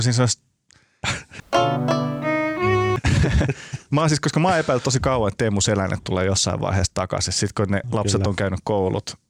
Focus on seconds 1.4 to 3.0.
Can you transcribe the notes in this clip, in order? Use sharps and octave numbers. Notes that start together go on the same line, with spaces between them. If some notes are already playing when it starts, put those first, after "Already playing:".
B2 D3 B3 C#4 F4 A4
E4 D5
D#4
C#2 G#2 F#4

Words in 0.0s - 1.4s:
siinä sellaista...